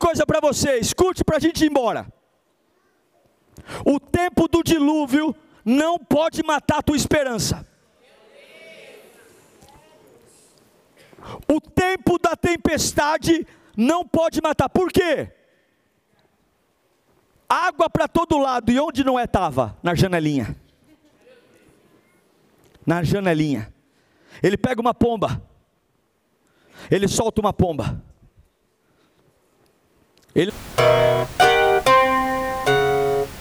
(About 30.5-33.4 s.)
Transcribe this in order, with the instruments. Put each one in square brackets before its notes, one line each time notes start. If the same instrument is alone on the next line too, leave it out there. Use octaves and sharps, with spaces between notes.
[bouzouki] B2 D#3 E4
D#3 G#3 G4 F#5
C4
C#3 F#5